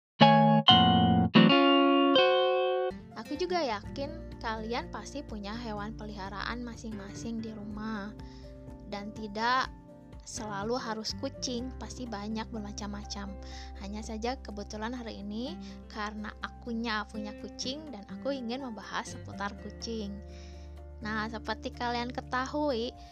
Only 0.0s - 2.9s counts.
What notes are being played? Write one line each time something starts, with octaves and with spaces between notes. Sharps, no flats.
D#3 A3 C#5 G#5
F2 A2 C3 A#3 F#5 C6
E3 F#3 A3 C4 D4
C#4 F4
F#4 C5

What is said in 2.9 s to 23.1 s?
Aku juga yakin kalian pasti punya hewan peliharaan masing-masing di rumah dan tidak selalu harus kucing, pasti banyak bermacam-macam. Hanya saja kebetulan hari ini karena akunya punya kucing dan aku ingin membahas seputar kucing. Nah, seperti kalian ketahui,